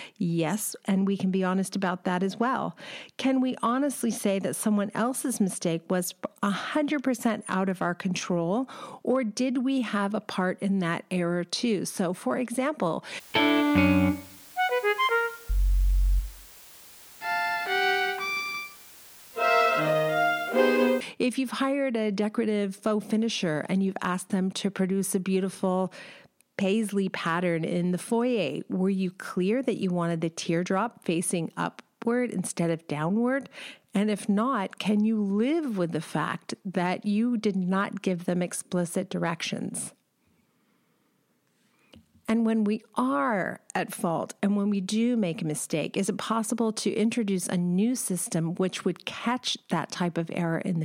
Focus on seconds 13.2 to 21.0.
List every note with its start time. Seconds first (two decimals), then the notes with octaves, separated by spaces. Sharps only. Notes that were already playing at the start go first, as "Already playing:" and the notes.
13.35 D4 E4 A4
13.75 F#2 C#4
14.57 F#5
14.70 B4
14.83 G#4
14.98 C6
15.10 A#4
15.49 F#1
17.23 F5 A5
17.68 G4 F#5
18.21 D6
19.37 A#4 C5 E5 F5
19.78 D#3 D#5
20.11 F5
20.51 B3 D#4 G4 G#4 C5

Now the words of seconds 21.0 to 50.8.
if you've hired a decorative faux finisher and you've asked them to produce a beautiful paisley pattern in the foyer, were you clear that you wanted the teardrop facing up? Upward instead of downward? And if not, can you live with the fact that you did not give them explicit directions? And when we are at fault and when we do make a mistake, is it possible to introduce a new system which would catch that type of error in the